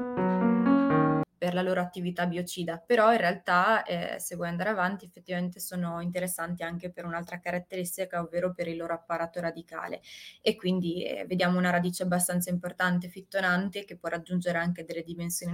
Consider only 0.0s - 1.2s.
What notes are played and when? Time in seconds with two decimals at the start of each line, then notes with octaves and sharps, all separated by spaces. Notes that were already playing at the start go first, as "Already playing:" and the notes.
Already playing: B3
0.17 F#3
0.41 A#3
0.66 C#4
0.90 D#3